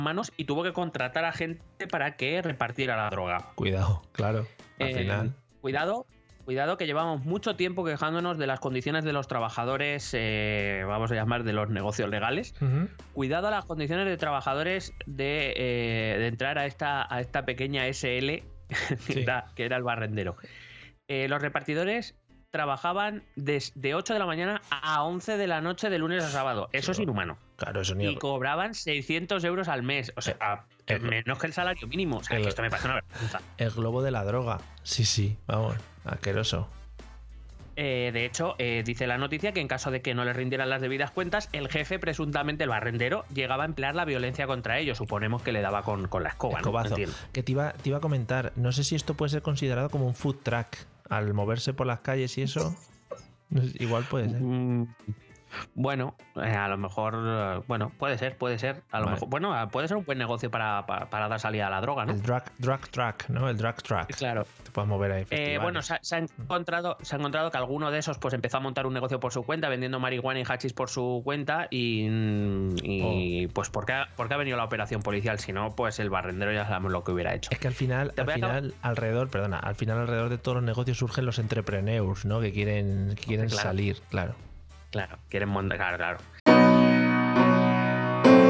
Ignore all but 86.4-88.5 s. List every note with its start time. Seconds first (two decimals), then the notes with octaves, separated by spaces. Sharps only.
86.46 B2 F#3 B3 D#4
87.36 B2 F#3
88.24 A2 F#3 A3 C4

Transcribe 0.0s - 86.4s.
manos y tuvo que contratar a gente para que repartiera la droga. Cuidado, claro. Al Eh, final. Cuidado, cuidado que llevamos mucho tiempo quejándonos de las condiciones de los trabajadores, eh, vamos a llamar de los negocios legales. Cuidado a las condiciones de trabajadores de, eh, de entrar a esta, a esta pequeña SL que, Sí. era, que era el barrendero. Eh, los repartidores trabajajaban de 8 de la mañana a 11 de la noche de lunes a sábado. Eso es inhumano. Claro, eso ni Y cobraban 600 euros al mes. O sea, Eh, menos que el salario mínimo. O sea, el- que esto me parece una vergüenza. el globo de la droga. Sí, sí, vamos, asqueroso. Eh, de hecho, eh, dice la noticia que en caso de que no le rindieran las debidas cuentas, el jefe, presuntamente el barrendero, llegaba a emplear la violencia contra ellos. Suponemos que le daba con, con la escoba. Que te iba, te iba a comentar, no sé si esto puede ser considerado como un food truck al moverse por las calles y eso. Igual puede ser. Mm, Bueno, eh, a lo mejor, eh, bueno, puede ser, puede ser. A lo Vale. mejor, bueno, ah, puede ser un buen negocio para, para, para dar salida a la droga, ¿no? El drug, drug truck, ¿no? El drug truck. Claro. Te puedes mover ahí. Eh, bueno, se ha, se ha encontrado, se ha encontrado que alguno de esos pues empezó a montar un negocio por su cuenta, vendiendo marihuana y hachís por su cuenta y, mm, y, pues ¿por qué, ha, por qué ha venido la operación policial? Si no, pues el barrendero ya sabemos lo que hubiera hecho. Es que al final, al final, alrededor, perdona, al final alrededor de todos los negocios surgen los entrepreneurs, ¿no? Que quieren, que quieren Claro. salir, claro. Claro, quieren montar, claro, claro.